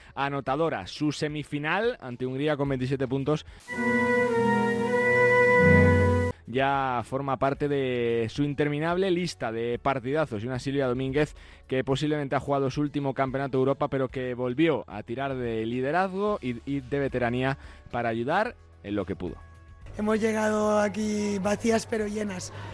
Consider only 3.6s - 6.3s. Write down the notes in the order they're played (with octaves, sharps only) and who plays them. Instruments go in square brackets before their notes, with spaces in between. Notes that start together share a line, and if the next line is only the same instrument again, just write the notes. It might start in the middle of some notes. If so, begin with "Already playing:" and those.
[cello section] B2 A#3 B4
B2 G#3 B3 A#4
B2 A#3 B4
F#2 D#3 G#3 B3